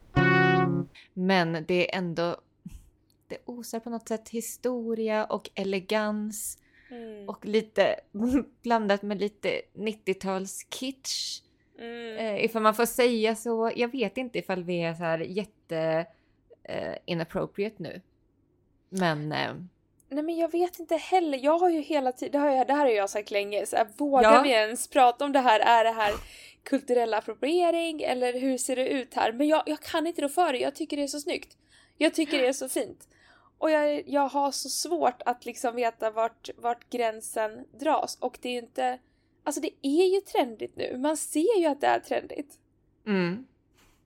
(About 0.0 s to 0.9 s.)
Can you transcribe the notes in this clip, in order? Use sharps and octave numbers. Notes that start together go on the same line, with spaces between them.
C#3 F3 F#4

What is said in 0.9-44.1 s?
men det är ändå... Det osar på något sätt historia och elegans Mm. och lite blandat med lite 90-tals kitsch. Mm. Eh, ifall man får säga så. Jag vet inte ifall vi är så här jätte eh, inappropriate nu. Men eh, Nej men jag vet inte heller, jag har ju hela tiden, det, har jag, det här har jag sagt länge, så här, vågar Ja. vi ens prata om det här? Är det här kulturell appropriering eller hur ser det ut här? Men jag, jag kan inte rå för det, jag tycker det är så snyggt. Jag tycker det är så fint. Och jag, jag har så svårt att liksom veta vart, vart gränsen dras och det är ju inte, alltså det är ju trendigt nu, man ser ju att det är trendigt. mm,